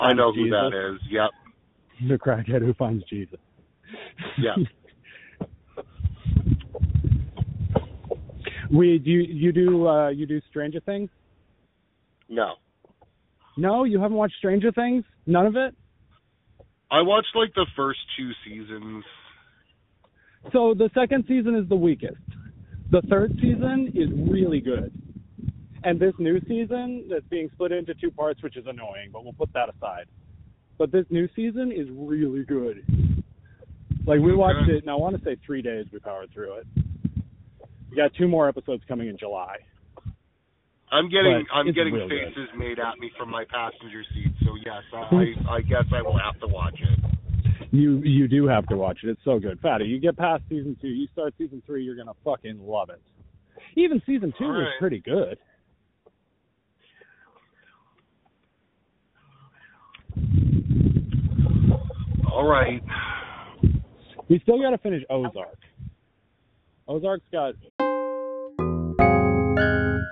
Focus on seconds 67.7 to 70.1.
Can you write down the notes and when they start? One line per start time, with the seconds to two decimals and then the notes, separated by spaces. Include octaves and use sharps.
67.80 D4 C5
68.59 E2 F#4 A4
68.99 E2 G#2 C3 F#3 C4 G#4 F5 C#7
69.57 D#5 F6 F#6 G#6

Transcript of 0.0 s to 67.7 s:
I know who Jesus. that is. Yep, The crackhead who finds Jesus. yep. we do you, you do uh you do Stranger Things? No, No, you haven't watched Stranger Things? None of it? I watched like the first two seasons. So the second season is the weakest. The third season is really good. And this new season that's being split into two parts, which is annoying, but we'll put that aside. But this new season is really good. Like we watched it, and I want to say three days we powered through it. We got two more episodes coming in July. I'm getting But I'm getting real good. faces made at me from my passenger seat. So yes, I I guess I will have to watch it. You you do have to watch it. It's so good. Fatty, you get past season two, you start season three, you're gonna fucking love it. Even season two was pretty good. All right. We still got to finish Ozark. Ozark's got